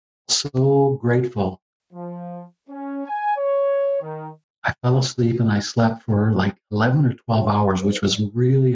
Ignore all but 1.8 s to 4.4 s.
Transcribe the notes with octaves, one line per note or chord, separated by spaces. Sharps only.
F3
C#4
G#5
C#5
D#3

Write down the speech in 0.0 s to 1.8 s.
so grateful.